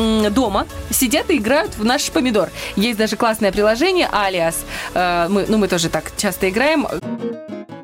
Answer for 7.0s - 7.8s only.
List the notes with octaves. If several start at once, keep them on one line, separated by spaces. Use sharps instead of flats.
D3 D#3 F#3 G3 A#3 B3
F3 A3 A#3 C4 F4 A#4
D#4
G#3 C4 C#4 D#4 F4
E3 C#4